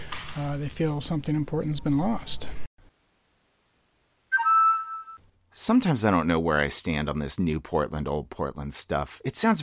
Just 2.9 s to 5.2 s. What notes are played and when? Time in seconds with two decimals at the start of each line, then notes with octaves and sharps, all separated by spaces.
4.32 G6
4.38 A#5
4.44 E6